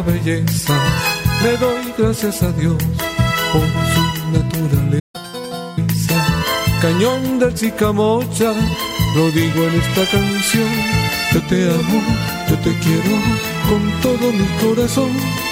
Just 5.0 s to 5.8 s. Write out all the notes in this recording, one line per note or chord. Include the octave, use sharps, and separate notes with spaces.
F3 F#5
G5
B3 F#5
G5
F3 F#5